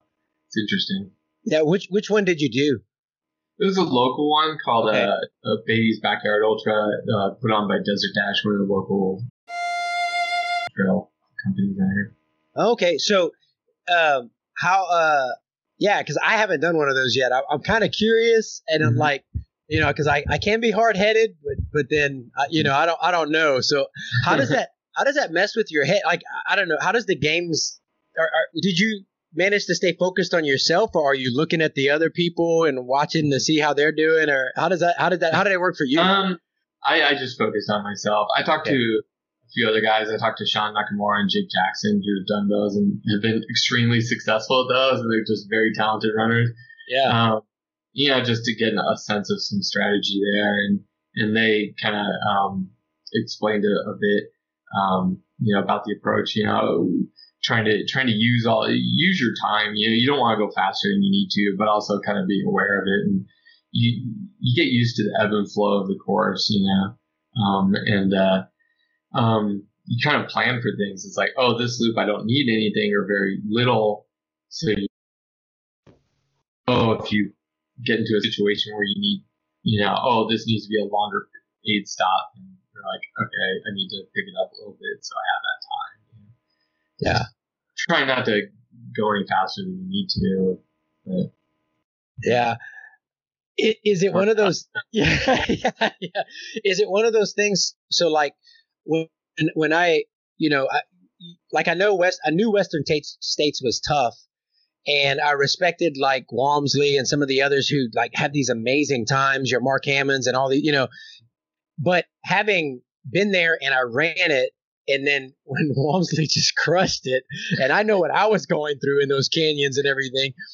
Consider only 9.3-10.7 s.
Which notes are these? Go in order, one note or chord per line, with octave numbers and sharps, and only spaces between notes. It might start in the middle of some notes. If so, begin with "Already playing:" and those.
F5